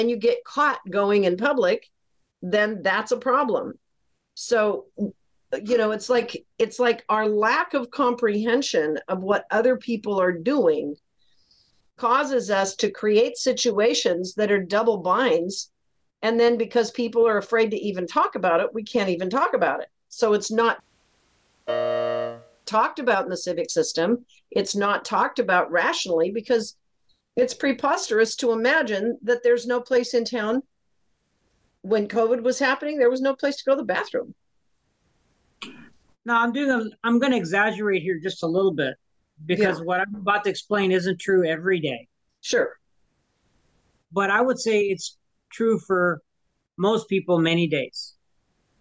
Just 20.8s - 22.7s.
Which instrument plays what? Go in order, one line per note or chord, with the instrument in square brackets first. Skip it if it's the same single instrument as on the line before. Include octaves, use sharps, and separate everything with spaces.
[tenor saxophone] A#2 [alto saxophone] D#5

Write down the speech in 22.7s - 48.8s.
talked about in the civic system. It's not talked about rationally because it's preposterous to imagine that there's no place in town when covid was happening there was no place to go to the bathroom now I'm doing a, I'm going to exaggerate here just a little bit because yeah. what I'm about to explain isn't true every day. Sure. But I would say it's true for most people many days.